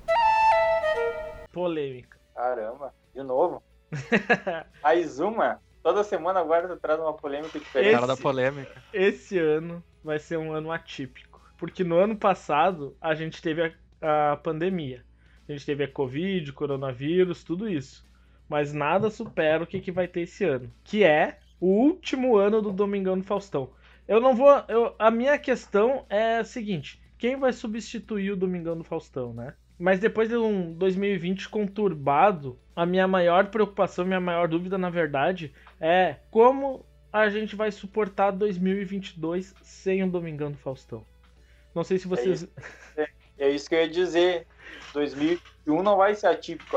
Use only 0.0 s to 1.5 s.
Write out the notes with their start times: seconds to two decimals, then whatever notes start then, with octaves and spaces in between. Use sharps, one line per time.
0.08 E5
0.15 A#5
0.22 A5
0.52 E5
0.82 D#5
0.96 A#4